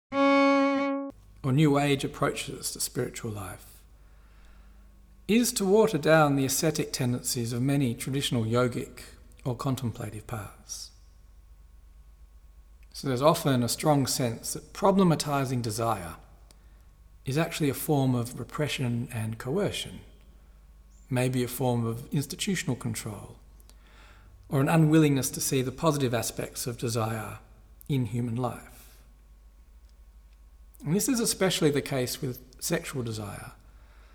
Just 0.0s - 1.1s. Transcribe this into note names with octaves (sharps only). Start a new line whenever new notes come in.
C#4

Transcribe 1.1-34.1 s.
or New Age approaches to spiritual life is to water down the ascetic tendencies of many traditional yogic or contemplative paths. So, there's often a strong sense that problematizing desire is actually a form of repression and coercion may be a form of institutional control, or an unwillingness to see the positive aspects of desire in human life. And this is especially the case with sexual desire,